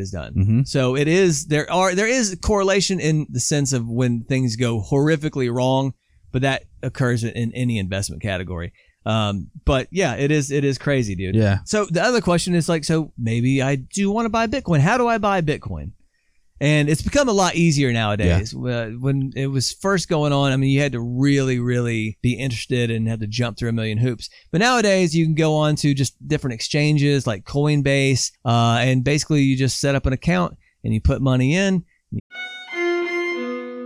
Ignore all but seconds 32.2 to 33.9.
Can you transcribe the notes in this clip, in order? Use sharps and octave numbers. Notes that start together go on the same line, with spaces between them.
F#5
F4 C6
F4 C6
B3